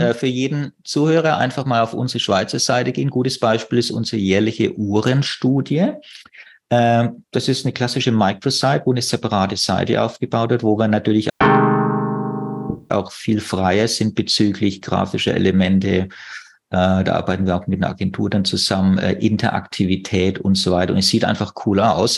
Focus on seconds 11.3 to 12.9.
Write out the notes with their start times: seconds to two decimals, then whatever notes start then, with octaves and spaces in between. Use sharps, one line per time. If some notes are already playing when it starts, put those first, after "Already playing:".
11.41 C3 D#3 G#3 A3 A4 G5